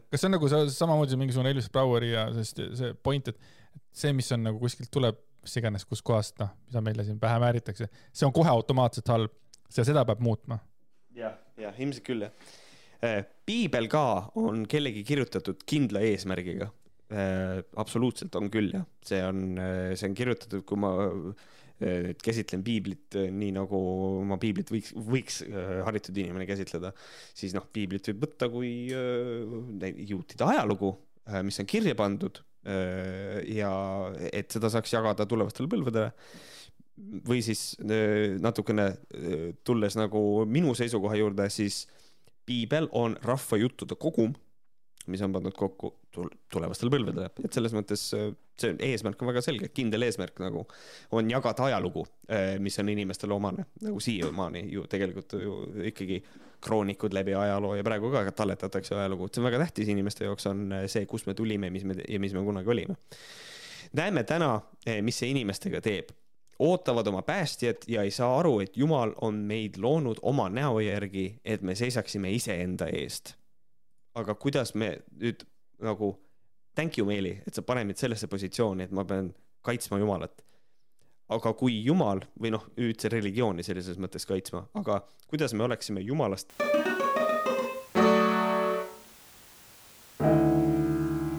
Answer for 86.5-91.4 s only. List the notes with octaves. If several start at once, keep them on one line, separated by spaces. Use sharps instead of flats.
D5
D#4
F#4
C#5
D#5
D#5
C5
C5
F#3 A3 F#4 D5 D#6
D2 D#3 E4 D#5 F#5